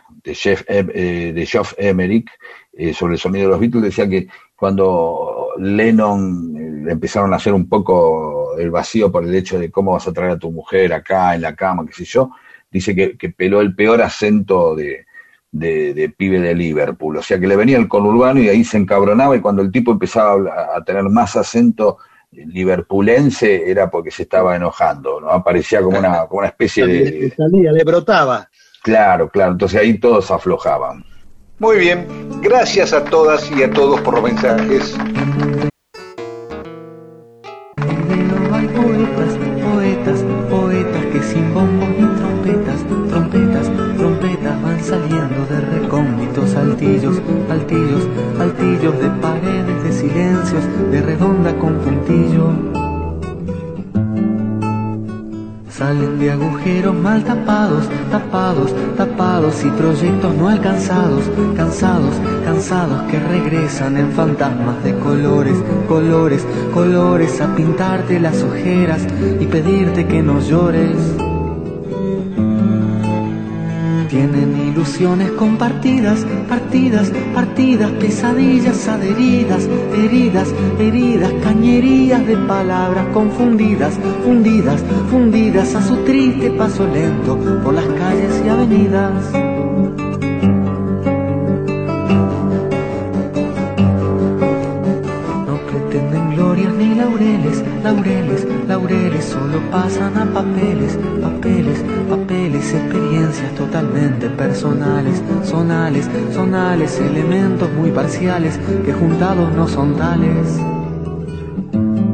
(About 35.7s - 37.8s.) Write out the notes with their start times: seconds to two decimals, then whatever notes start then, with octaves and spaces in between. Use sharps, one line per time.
35.94 F#3 A4
36.18 A#2 E4 F4
36.50 D#2 D#3 G#3
36.65 E3
37.44 G4 G#4 E5